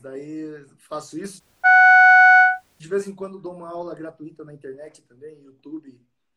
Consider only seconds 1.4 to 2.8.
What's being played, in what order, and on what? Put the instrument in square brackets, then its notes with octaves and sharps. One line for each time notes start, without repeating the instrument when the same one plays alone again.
[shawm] F#5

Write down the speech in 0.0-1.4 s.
Daí faço isso.